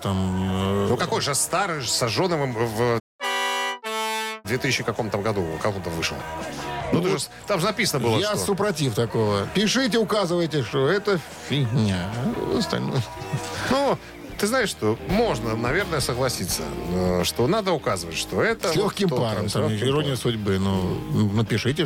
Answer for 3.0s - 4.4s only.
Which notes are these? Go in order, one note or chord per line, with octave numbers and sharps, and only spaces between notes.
B3 G4 C#5 B5
A3 A4